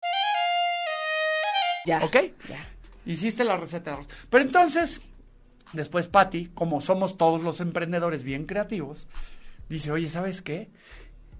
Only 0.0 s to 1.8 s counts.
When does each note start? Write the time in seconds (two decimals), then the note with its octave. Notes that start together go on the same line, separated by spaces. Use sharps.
0.03 F5
0.13 G5
0.23 G#5
0.34 F5
0.86 D#5
1.43 G#5
1.53 G5
1.62 F5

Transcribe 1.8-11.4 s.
ya, ¿Ok? ya. Hiciste la receta de arroz. Pero entonces, después Patty, como somos todos los emprendedores bien creativos, dice, oye, ¿sabes qué?